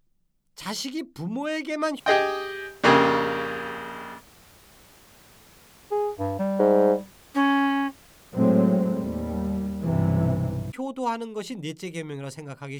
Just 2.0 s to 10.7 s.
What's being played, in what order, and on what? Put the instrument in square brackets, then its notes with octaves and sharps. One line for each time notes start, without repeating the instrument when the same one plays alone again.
[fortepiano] G4 G#4 D#5 G5
A#1 F2 C#3 A#3 G4 G#4
[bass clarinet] G#4
G2
G3
[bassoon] G#2
[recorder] C#4
[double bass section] A2 F#3 G#3 C4
D#2 G3
B1 G2 C3 E3